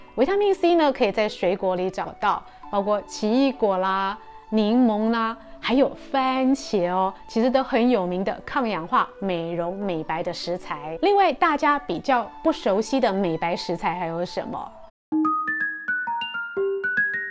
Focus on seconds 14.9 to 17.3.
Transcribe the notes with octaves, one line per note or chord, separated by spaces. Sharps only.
D#4
D#6
A6
G#6
F#6
A#5
F7
F6
G4
F#6
G#6
A#6